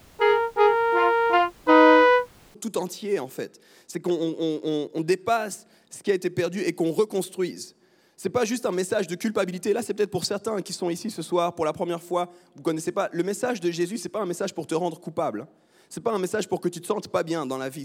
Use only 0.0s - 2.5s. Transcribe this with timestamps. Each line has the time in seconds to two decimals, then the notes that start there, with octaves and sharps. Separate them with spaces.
0.20 G#4 A#4
0.57 G#4 A#4
0.94 F4
1.31 F4
1.68 D#4 B4